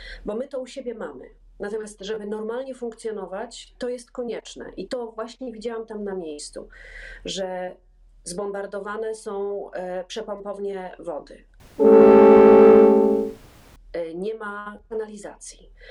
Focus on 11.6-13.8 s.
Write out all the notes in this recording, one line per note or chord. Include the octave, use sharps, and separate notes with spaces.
G#3 A3 C#4 G4 A4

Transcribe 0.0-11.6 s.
bo my to u siebie mamy. Natomiast, żeby normalnie funkcjonować, to jest konieczne. I to właśnie widziałam tam na miejscu, że zbombardowane są e, przepompownie wody.